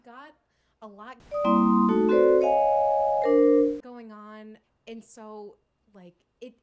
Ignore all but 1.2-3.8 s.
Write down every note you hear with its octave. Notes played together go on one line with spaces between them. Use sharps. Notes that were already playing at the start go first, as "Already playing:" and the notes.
D5 D#6
G3 A#3 C4 E4 C6 D#6
A3 D#4 F#4 A4
C4 F#4 A4 B4 C5 D5
C#5 D#5 F5 G#5
D4 A#4 C5